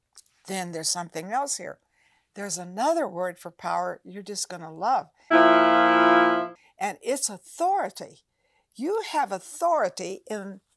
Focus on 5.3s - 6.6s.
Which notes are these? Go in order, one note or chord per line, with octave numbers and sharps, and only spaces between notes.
A#2 F3 E4